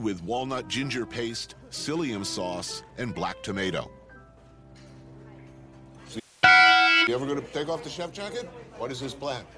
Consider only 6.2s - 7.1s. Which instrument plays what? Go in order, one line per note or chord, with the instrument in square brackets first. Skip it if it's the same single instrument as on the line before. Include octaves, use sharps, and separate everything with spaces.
[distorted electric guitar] E4 [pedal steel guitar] F#5 [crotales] F6 C#7